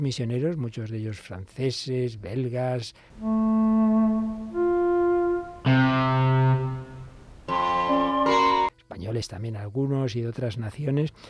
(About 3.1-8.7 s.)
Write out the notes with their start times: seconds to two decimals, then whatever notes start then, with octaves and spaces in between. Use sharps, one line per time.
3.17 A3
4.52 F4
5.67 C3
7.48 F2 C6
7.88 C#4 D5
8.26 A#3 F#4 A#4 B5 C6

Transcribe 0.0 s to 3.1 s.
misioneros, muchos de ellos franceses, belgas,